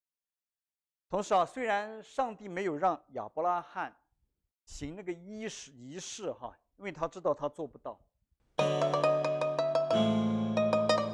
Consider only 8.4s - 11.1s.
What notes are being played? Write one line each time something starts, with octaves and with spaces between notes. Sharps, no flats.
D3 F#3 B3 D#5
E5
D5
D#5
D#5
D#5
E5
E5
A1 A2 F3 G#3 E5
D#5
D#5
D#5
D5